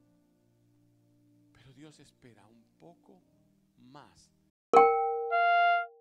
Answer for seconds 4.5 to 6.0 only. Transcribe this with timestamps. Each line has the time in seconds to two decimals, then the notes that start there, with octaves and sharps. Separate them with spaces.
4.73 A#4 G5
5.32 F5